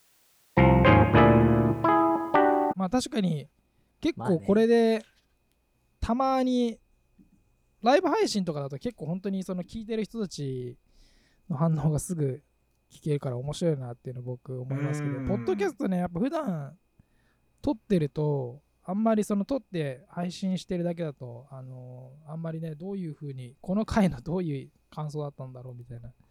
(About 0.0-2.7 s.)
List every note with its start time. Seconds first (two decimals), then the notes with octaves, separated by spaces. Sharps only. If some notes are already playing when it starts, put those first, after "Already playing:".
0.57 C2 F3 A#5
0.85 D#2 G#2 F3 C#4 G#4 C5
1.14 D2 A#2 E4 G#4 D5 E5
1.84 E4 G#4
2.34 D4 F#4 G4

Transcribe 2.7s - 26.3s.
まあ確かに、結構これで、たまに、ライブ配信とかだと結構本当にその聞いてる人たちの反応がすぐ聞けるから面白いなっていうの僕思いますけどう、んポッドキャストね、やっぱ普段撮ってると、あんまりその撮って配信してるだけだと、あのあんまりね、どういうふうに、この回のどういう感想だったんだろうみたいな、う。